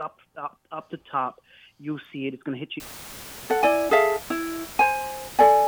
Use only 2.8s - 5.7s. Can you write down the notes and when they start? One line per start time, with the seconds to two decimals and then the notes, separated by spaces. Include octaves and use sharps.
3.50 A4 F#5
3.63 E4 D5 G#5
3.91 G#4 A4 E5 F5
4.30 E4
4.79 C5 G#5
5.39 A4 D5 G#5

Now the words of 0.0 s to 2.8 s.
up, up, up the top. You'll see it. It's going to hit you